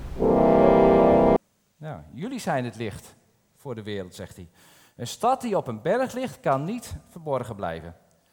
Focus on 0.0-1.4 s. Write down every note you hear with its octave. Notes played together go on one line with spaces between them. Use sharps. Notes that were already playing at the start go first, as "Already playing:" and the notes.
F2 C3 E3 G3 A#3 A4
C#5
D5